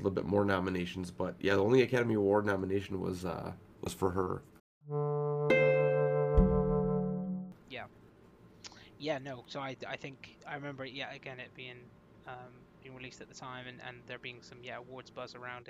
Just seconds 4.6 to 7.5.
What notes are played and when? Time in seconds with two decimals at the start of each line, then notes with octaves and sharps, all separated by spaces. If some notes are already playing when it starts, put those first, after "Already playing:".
4.83 D3
5.50 C5
6.37 F#3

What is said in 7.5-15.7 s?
Yeah. yeah, no. So I, I think I remember yeah again it being um, being released at the time and, and there being some yeah awards buzz around